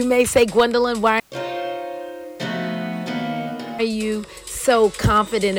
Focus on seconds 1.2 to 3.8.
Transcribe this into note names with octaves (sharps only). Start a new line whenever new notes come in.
D#4 F4 C5 C#5
F3 A3 B3 D#4 F#4
F#2 D#3 A#3 B3 D#4
A#2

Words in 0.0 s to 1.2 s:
may say, Gwendolyn, why